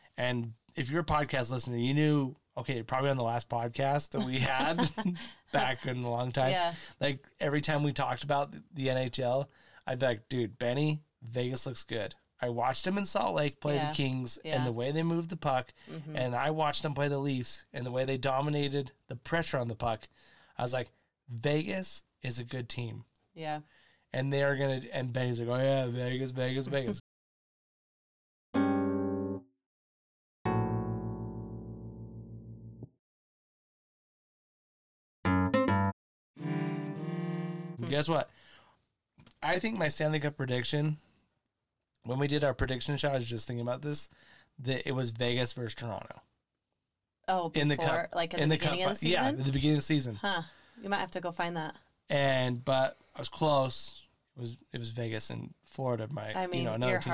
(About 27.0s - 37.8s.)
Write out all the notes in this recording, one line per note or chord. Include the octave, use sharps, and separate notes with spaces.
G2 G#3 C#4 G4
A#1 A2 F#4
F#2
C4
G2
D3 E3 G3
D#3 F3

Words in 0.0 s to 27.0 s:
and if you're a podcast listener, you knew okay, probably on the last podcast that we had back in a long time. Yeah. Like every time we talked about the NHL, I'd be like, dude, Benny, Vegas looks good. I watched him in Salt Lake play Yeah. the Kings and Yeah. Mm-hmm. the way they moved the puck, and I watched him play the Leafs and the way they dominated the pressure on the puck. I was like, Vegas is a good team. Yeah. And they are gonna and Benny's like, Oh yeah, Vegas, Vegas, Vegas.